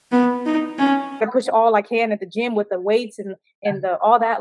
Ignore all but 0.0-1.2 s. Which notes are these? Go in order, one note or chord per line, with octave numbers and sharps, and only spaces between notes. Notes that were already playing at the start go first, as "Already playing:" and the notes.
B3
D#4
C#4